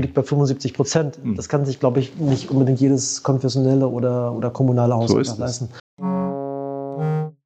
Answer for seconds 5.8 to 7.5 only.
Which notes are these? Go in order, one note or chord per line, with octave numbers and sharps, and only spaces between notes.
C#3 F#3
D#3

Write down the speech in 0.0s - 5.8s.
liegt bei 75 Prozent. Mhm. Das kann sich, glaube ich, nicht unbedingt jedes konfessionelle oder, oder kommunale Haus so leisten.